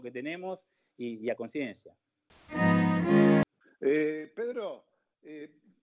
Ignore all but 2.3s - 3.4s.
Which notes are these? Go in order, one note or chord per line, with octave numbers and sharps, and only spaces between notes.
G#2 F3 B3 D#4
D#3 G#3 C#4 F4